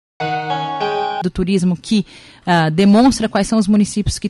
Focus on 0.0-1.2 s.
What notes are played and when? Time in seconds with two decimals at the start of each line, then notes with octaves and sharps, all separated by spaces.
0.20 D#3 F#5
0.50 C#4
0.81 G#3 G5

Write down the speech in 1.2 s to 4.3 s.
do Turismo que uh, demonstra quais são os municípios que